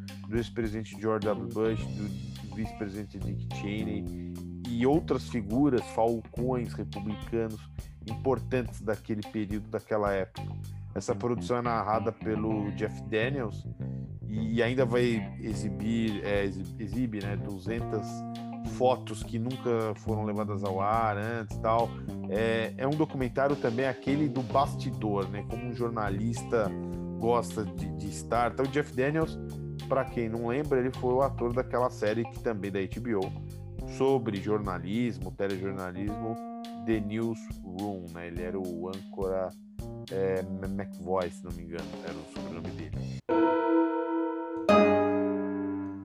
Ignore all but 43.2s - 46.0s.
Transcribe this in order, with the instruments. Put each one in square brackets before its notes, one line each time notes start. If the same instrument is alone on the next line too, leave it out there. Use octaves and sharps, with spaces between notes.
[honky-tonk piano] E4 A#4 B4
[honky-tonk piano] G2 [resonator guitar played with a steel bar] G#4 D#5